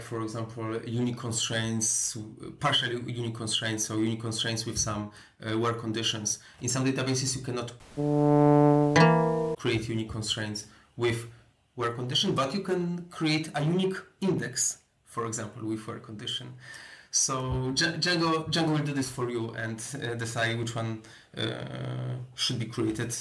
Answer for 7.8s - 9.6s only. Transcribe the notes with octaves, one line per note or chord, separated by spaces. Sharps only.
D3
E3 A#3